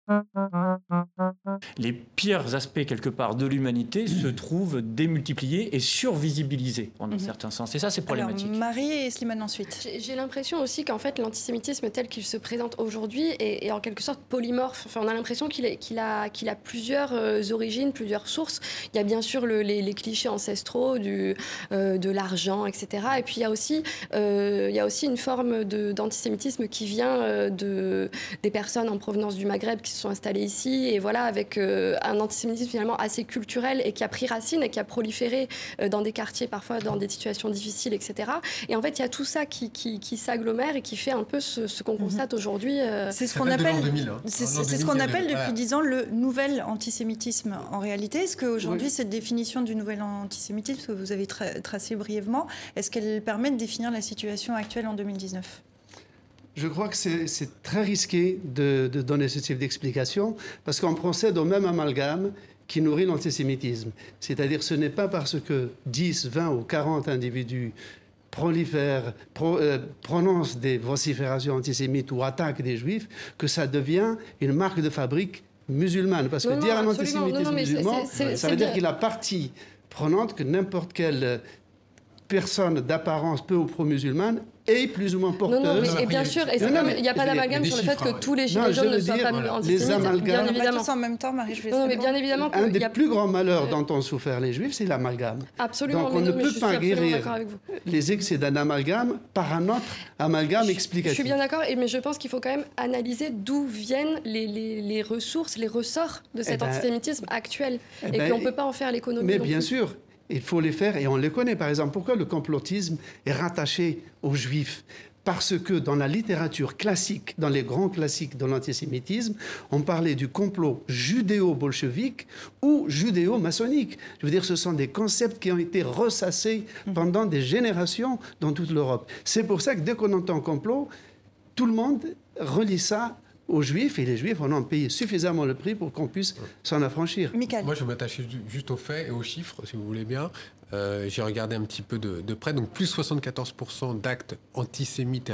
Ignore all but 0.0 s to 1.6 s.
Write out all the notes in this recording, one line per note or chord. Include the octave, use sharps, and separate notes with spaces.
G#3
G3
F3
F#3
F3
F#3
G3